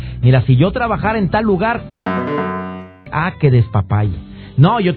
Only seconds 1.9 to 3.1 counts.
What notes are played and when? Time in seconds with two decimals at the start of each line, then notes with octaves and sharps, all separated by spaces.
2.06 F#2
2.17 B2
2.27 D3
2.38 F#2